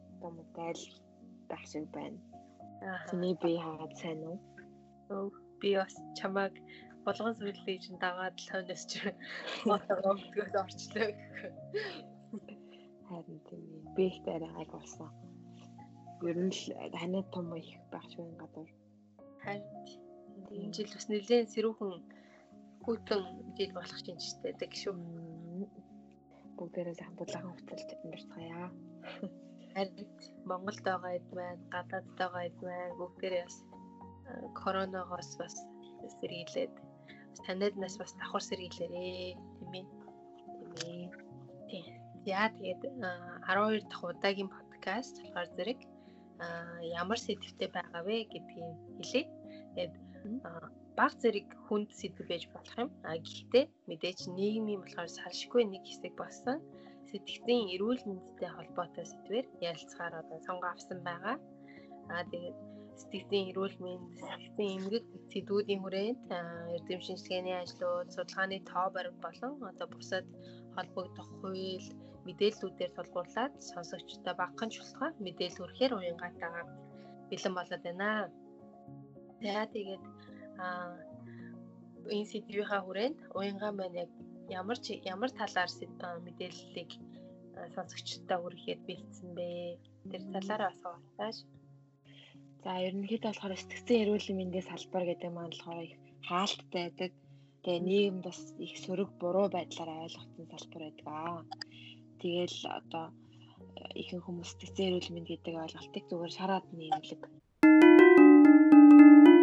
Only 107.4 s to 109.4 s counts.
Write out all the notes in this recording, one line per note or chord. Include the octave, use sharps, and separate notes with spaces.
D#4
F4
F#4
D4
D#4
D4
D4
D#4
F4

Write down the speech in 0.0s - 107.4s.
томгайл байх шиг байна. Тэний би хаагаад сайн уу? Өө би бас чамайг болгон сүрлээ чинь дагаад л хойноос ч ботогоомдгоос орчлоо гэх. Харин тийм. Би их дараа гайг болсон. Ер нь л ханаад том их байх шиг байна гадуур. Харин энэ жил бас нэлээд сэрүүхэн хүүтэн жил болох чинь ч гэдэг шүү. Бүгдээрээ сайхан дулаахан хувцалж амьдарцгаая. Харин Монголд байгаа эд маань, гадаад байгаа эд маань бүгдээрээ бас коронавигоос бас сэргийлээд бас танид нас бас давхар сэргийлээрээ тийм ээ. Тийм ээ. Тийм. Яа тэгээд э, 12 дахь удаагийн подкаст болохоор зэрэг ямар сэдвтэй байгаа вэ гэдгийг хэлье. Тэгээд баг зэрэг хүнд сэдв байж болох юм. А гэхдээ мэдээч нийгмийн болохоор салшгүй нэг хэсэг болсон сэтгэлийн эрүүл мэндтэй холбоотой сэдвээр ярилцахаар одоо сонгоо авсан байгаа. А тэгээд сэтгэлийн эрүүл мэнд, сэтгэлийн эмгэг сэдвүүдийн хүрээнд эрдэм шинжилгээний ажлууд, судалгааны тоо баримт болон одоо бусад холбогдох хууль, мэдээллүүдээр тулгуурлаад сонсогчдод багахан шултгаа мэдээлэл хүрэхээр уянгатайгаа бэлэн болоод байна. За тэгээд а энэ сэдвийнхаа хүрээнд уянгаан маань яг ямар ч ямар талаар мэдээллийг сонсогчдод хүрэхэд бэлдсэн бэ? Тэр талаараа бас хуваалцааш. За ерөнхийдөө болохоор сэтгцэн эрүүл мэндийн салбар гэдэг маань болохоор их хаалттай байдаг. Тэгээ нийгэмд бас их сөрөг буруу байдлаар ойлгогдсон салбар байдаг аа. Тэгэл одоо ихэнх хүмүүс сэтгцэн эрүүл мэнд гэдэг ойлголтыг зүгээр шараад нэмлэг.